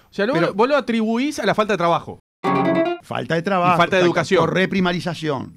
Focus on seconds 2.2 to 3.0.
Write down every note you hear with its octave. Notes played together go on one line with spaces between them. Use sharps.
F2 C#3 F#3 G4
G4
E4
E4
F4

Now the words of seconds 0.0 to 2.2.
O sea, luego Pero- vos lo atribuís a la falta de trabajo.